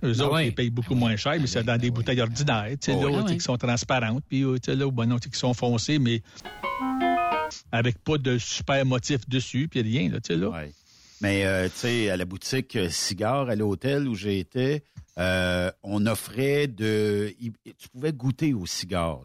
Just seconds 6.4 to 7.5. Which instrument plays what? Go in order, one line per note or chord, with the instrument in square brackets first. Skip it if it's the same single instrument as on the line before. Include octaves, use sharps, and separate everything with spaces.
[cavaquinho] G#4 F#5
B4 C#5 C6
[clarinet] C4
[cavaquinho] F4 B4
[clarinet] D#6
[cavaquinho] D#4 A#4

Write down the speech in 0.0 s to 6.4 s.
Eux Ah autres, ouais. ils payent beaucoup moins cher, mais c'est dans des bouteilles ordinaires, tu sais, Oh là, oui. Ah qui sont transparentes, puis euh, tu sais, là, bon, sais, qui sont foncées, mais